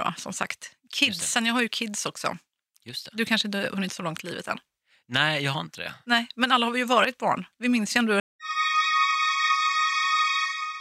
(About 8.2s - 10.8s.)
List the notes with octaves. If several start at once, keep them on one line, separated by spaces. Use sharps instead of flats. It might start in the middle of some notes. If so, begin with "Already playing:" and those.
C#6 D#6 A#6